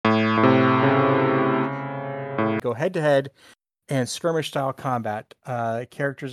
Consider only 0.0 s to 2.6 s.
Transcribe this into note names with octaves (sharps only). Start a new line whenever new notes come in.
A2
A2
C3
C#3
A2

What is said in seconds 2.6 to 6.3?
go head to head and skirmish style combat. Characters